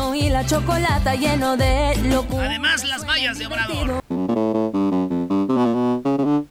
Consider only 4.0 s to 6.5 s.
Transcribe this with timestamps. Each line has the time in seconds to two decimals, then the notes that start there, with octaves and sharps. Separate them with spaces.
4.10 F2
4.16 F#2
4.28 A#2
4.35 A2
4.54 A2
4.73 G2
4.91 F#2
5.10 F2
5.30 G2
5.49 C3
5.57 B2
5.65 A#2
5.74 B2
6.05 C#3
6.18 C#3
6.24 D3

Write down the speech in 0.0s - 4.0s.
Y la chocolata lleno de locura. Además, las vallas de Obrador.